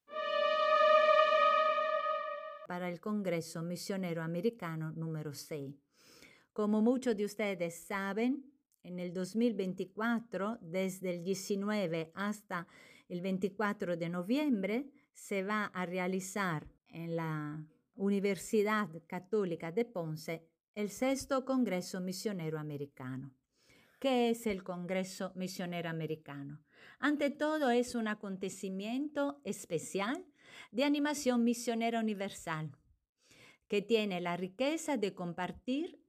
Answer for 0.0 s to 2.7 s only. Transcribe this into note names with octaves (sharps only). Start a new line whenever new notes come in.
D5 D#5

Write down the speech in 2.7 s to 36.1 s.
para el Congreso Misionero Americano número 6. Como muchos de ustedes saben, en el 2024, desde el 19 hasta el 24 de noviembre, se va a realizar en la Universidad Católica de Ponce el sexto Congreso Misionero Americano. ¿Qué es el Congreso Misionero Americano? Ante todo es un acontecimiento especial de animación misionera universal que tiene la riqueza de compartir